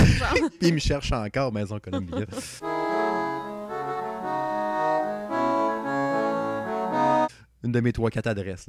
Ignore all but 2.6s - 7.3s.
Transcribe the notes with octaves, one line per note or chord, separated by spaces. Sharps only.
D#3 E4 G#4
F#3 A3
C#3
G#3
C#3 F#4 A4
F#4 A4
F#3 A3
C#3 D#4 F#4
G#3
D#3
G#3
B2 C#4 E4
A3
C#3 C#4
E3 A3
A2
F#3 A3
C#3 B3 D#4